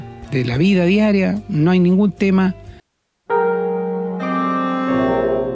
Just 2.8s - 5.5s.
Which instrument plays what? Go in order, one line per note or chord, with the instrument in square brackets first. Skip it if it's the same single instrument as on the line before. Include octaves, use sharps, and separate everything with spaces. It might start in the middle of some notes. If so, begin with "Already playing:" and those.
[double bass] F#3 G#3 [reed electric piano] G#4 A#4 G5
[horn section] D3 G3 C4 [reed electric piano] D#5 D6
[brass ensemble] A#1 C3 [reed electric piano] C#5